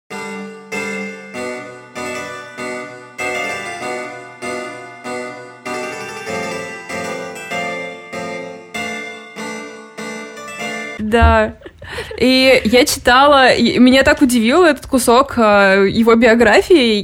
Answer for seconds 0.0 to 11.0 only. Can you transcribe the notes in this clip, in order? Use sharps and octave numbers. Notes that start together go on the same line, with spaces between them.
D3 G3 D4
D3 G3 D4 A4 C5
B2 B3 D4
B2 B3 D4 D5
E5
B4 D5
B2 B3 D4
B2 B3 D4 C5 E5
D5 F5
A4
E4 G4
F4
B2 B3 D4
B2 B3 D4 F4
B2 B3 D4
B2 B3 D4 G4
A4
G4
A4
G4
A4
G4
A2 F3 C4 A4
G4
A4
E4 G4
A2 F3 C4 E4 G4
G4 B4
E5 G5
A2 F3 C4 D5 F5
A2 F3 C4
E3 A3 D4 F5 A5
E3 A3 D4
E3 A3 D4
D5
E5
E3 A3 D4 D5 F5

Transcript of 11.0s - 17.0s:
Да, и я читала, и меня так удивил этот кусок э, его биографии.